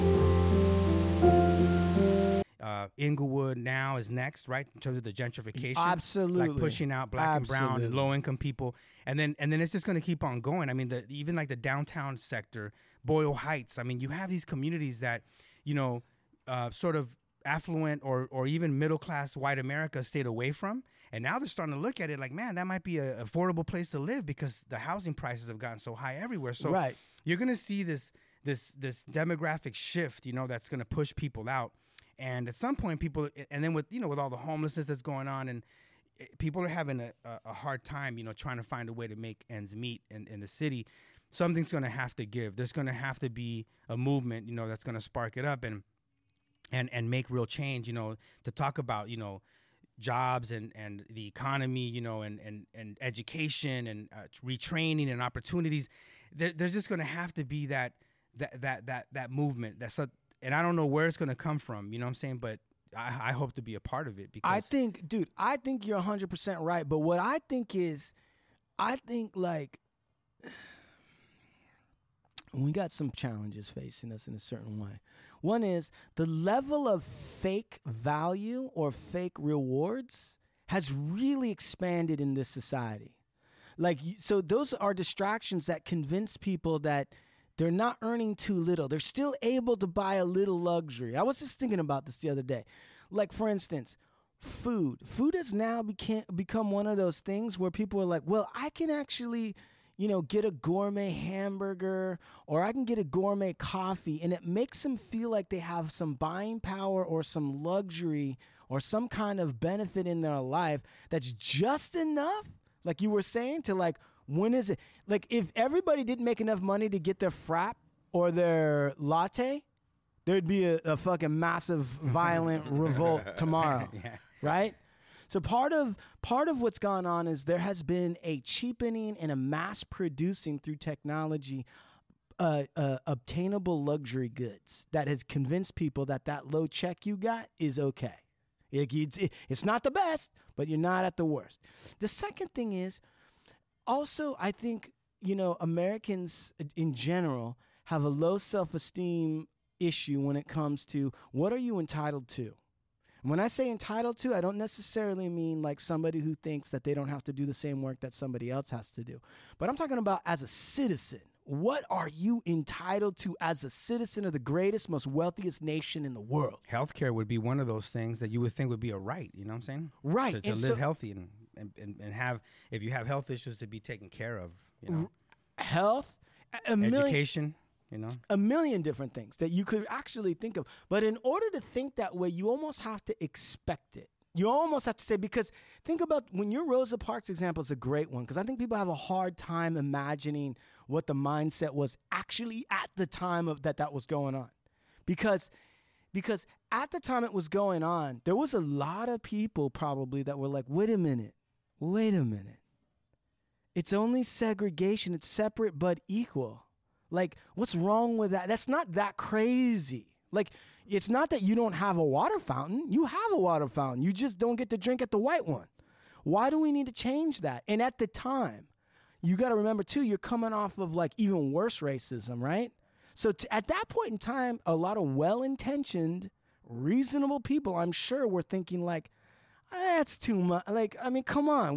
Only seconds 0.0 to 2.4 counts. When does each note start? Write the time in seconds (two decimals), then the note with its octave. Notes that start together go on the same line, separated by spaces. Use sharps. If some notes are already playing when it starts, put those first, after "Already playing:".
Already playing: F2 G4
0.14 F2
0.50 G3
0.86 E3
1.22 F2 F4 F5
1.58 F3
1.94 G3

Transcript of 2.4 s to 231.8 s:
uh, Inglewood now is next, right? In terms of the gentrification, Absolutely. like pushing out black and brown and low income people, and then and then it's just going to keep on going. I mean, the even like the downtown sector, Boyle Heights. I mean, you have these communities that, you know, uh, sort of affluent or or even middle class white America stayed away from, and now they're starting to look at it like, man, that might be an affordable place to live because the housing prices have gotten so high everywhere. So Right. you're going to see this this this demographic shift, you know, that's going to push people out. And at some point, people, and then with you know, with all the homelessness that's going on, and eh, people are having a, a a hard time, you know, trying to find a way to make ends meet in, in the city. Something's going to have to give. There's going to have to be a movement, you know, that's going to spark it up and and and make real change. You know, to talk about you know jobs and and the economy, you know, and and and education and uh, retraining and opportunities. There, there's just going to have to be that that that that that movement. That's a, and I don't know where it's going to come from. You know what I'm saying? But I, I hope to be a part of it because I think, dude, I think you're 100% right. But what I think is, I think like we got some challenges facing us in a certain way. One is the level of fake value or fake rewards has really expanded in this society. Like, so those are distractions that convince people that they're not earning too little. They're still able to buy a little luxury. I was just thinking about this the other day. Like, for instance, food. Food has now became, become one of those things where people are like, well, I can actually, you know, get a gourmet hamburger or I can get a gourmet coffee. And it makes them feel like they have some buying power or some luxury or some kind of benefit in their life that's just enough, like you were saying, to like, when is it? Like, if everybody didn't make enough money to get their frap or their latte, there'd be a, a fucking massive violent revolt tomorrow right so part of part of what's gone on is there has been a cheapening and a mass producing through technology uh, uh, obtainable luxury goods that has convinced people that that low check you got is okay. Like, It's, it's not the best, but you're not at the worst. The second thing is also, I think, you know, Americans in general have a low self esteem issue when it comes to what are you entitled to? And when I say entitled to, I don't necessarily mean like somebody who thinks that they don't have to do the same work that somebody else has to do. But I'm talking about as a citizen. What are you entitled to as a citizen of the greatest, most wealthiest nation in the world? Healthcare would be one of those things that you would think would be a right. You know what I'm saying? Right, To, to live so- healthy and, and, and, have, if you have health issues, to be taken care of. You know, Health, a million, education. You know, a million different things that you could actually think of. But in order to think that way, you almost have to expect it. You almost have to say, because think about when your Rosa Parks example is a great one, because I think people have a hard time imagining what the mindset was actually at the time of that that was going on. Because because at the time it was going on, there was a lot of people probably that were like, wait a minute, wait a minute. It's only segregation, it's separate but equal. Like, what's wrong with that? That's not that crazy. Like, it's not that you don't have a water fountain. You have a water fountain. You just don't get to drink at the white one. Why do we need to change that? And at the time, you got to remember too, you're coming off of like even worse racism, right? So t- at that point in time, a lot of well intentioned, reasonable people, I'm sure, were thinking like, that's too much. Like, I mean, come on.